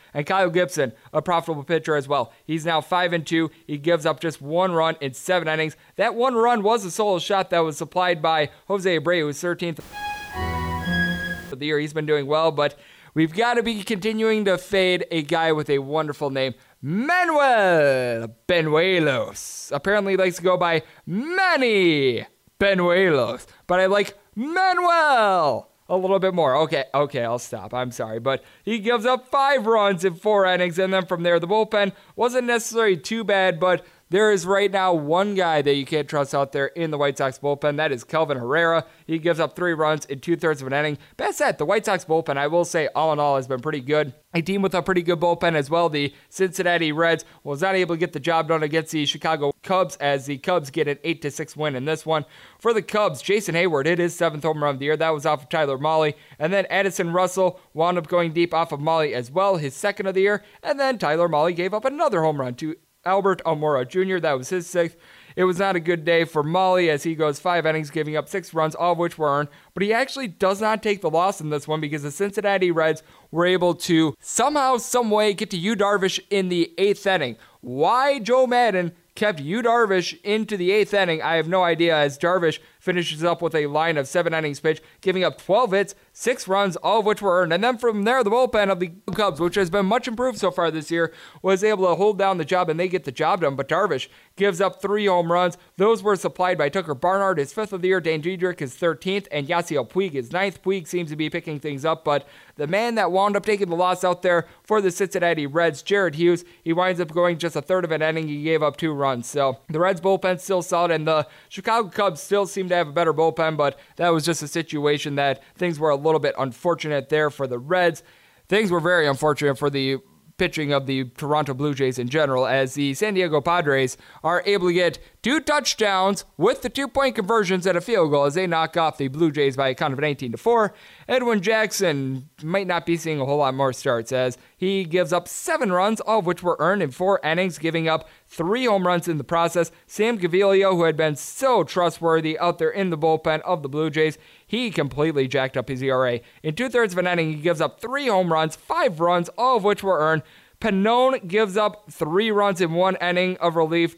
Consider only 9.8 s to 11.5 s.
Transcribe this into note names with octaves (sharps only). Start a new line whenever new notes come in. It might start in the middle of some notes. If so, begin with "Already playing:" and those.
G#5
E2 G2 F#4 B5
D#2 F3 G#6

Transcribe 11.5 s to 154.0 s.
of the year. He's been doing well, but we've got to be continuing to fade a guy with a wonderful name. Manuel Bañuelos. Apparently likes to go by Manny Bañuelos, but I like Manuel a little bit more. Okay, okay, I'll stop. I'm sorry. But he gives up five runs in four innings, and then from there, the bullpen wasn't necessarily too bad, but there is right now one guy that you can't trust out there in the White Sox bullpen. That is Kelvin Herrera. He gives up three runs in two thirds of an inning. Best set, the White Sox bullpen, I will say, all in all, has been pretty good. A team with a pretty good bullpen as well. The Cincinnati Reds was not able to get the job done against the Chicago Cubs as the Cubs get an 8 to 6 win in this one. For the Cubs, Jason Heyward hit his seventh home run of the year. That was off of Tyler Mahle. And then Addison Russell wound up going deep off of Mahle as well, his second of the year. And then Tyler Mahle gave up another home run to Albert Almora Jr. That was his sixth. It was not a good day for Mahle as he goes five innings, giving up six runs, all of which were earned. But he actually does not take the loss in this one because the Cincinnati Reds were able to somehow, some way get to Yu Darvish in the eighth inning. Why Joe Maddon kept Yu Darvish into the eighth inning, I have no idea. As Darvish finishes up with a line of seven innings pitch, giving up 12 hits, six runs, all of which were earned. And then from there, the bullpen of the Cubs, which has been much improved so far this year, was able to hold down the job and they get the job done. But Darvish gives up three home runs. Those were supplied by Tucker Barnhart, his fifth of the year, Dan Dietrich, his 13th, and Yasiel Puig, his ninth. Puig seems to be picking things up, but the man that wound up taking the loss out there for the Cincinnati Reds. Jared Hughes, he winds up going just a third of an inning. He gave up two runs. So the Reds bullpen still solid, and the Chicago Cubs still seem to have a better bullpen, but that was just a situation that things were a little bit unfortunate there for the Reds. Things were very unfortunate for the pitching of the Toronto Blue Jays in general, as the San Diego Padres are able to get two touchdowns with the two point conversions and a field goal as they knock off the Blue Jays by a count of 19 to 4. Edwin Jackson might not be seeing a whole lot more starts as he gives up seven runs, all of which were earned in four innings, giving up three home runs in the process. Sam Gaviglio, who had been so trustworthy out there in the bullpen of the Blue Jays, he completely jacked up his ERA. In two thirds of an inning, he gives up three home runs, five runs, all of which were earned. Pannone gives up three runs in one inning of relief.